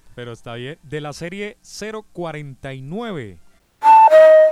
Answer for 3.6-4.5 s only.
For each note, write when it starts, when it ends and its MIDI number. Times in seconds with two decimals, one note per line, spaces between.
3.83 4.08 81
4.10 4.45 75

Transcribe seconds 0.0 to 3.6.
pero está bien. De la serie 049,